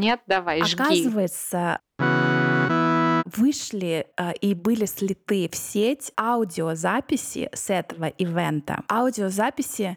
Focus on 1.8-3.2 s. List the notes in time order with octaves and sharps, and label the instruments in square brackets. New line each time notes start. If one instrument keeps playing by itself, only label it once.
[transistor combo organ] C#3 E3 B3 F#4
E3 B3 E4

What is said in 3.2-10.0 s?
вышли э, и были слиты в сеть аудиозаписи с этого ивента. Аудиозаписи...